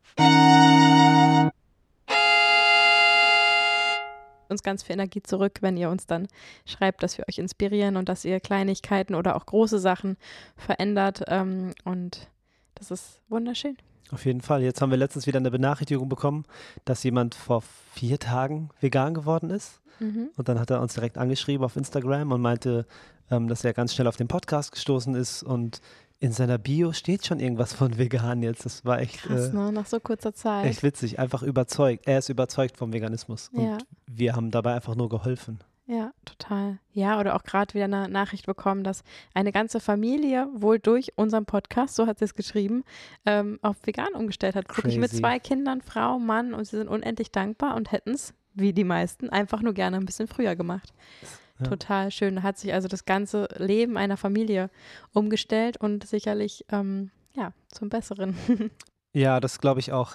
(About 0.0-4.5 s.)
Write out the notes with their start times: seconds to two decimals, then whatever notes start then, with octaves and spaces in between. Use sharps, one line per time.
0.19 D#3 C#4 F#5 A#5
2.10 G#4 F5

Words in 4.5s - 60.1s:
uns ganz viel Energie zurück, wenn ihr uns dann schreibt, dass wir euch inspirieren und dass ihr Kleinigkeiten oder auch große Sachen verändert ähm, und das ist wunderschön. Auf jeden Fall. Jetzt haben wir letztens wieder eine Benachrichtigung bekommen, dass jemand vor vier Tagen vegan geworden ist. Mhm. Und dann hat er uns direkt angeschrieben auf Instagram und meinte, ähm, dass er ganz schnell auf den Podcast gestoßen ist und in seiner Bio steht schon irgendwas von vegan jetzt. Das war echt, Krass, äh, ne? Nach so kurzer Zeit. echt witzig. Einfach überzeugt. Er ist überzeugt vom Veganismus. Und Ja. wir haben dabei einfach nur geholfen. Ja, total. Ja, oder auch gerade wieder eine Nachricht bekommen, dass eine ganze Familie wohl durch unseren Podcast, so hat sie es geschrieben, ähm, auf vegan umgestellt hat. Wirklich mit Crazy. zwei Kindern, Frau, Mann und sie sind unendlich dankbar und hätten es, wie die meisten, einfach nur gerne ein bisschen früher gemacht. Ja. Total schön. Da hat sich also das ganze Leben einer Familie umgestellt und sicherlich, ähm, ja, zum Besseren. Ja, das glaube ich auch.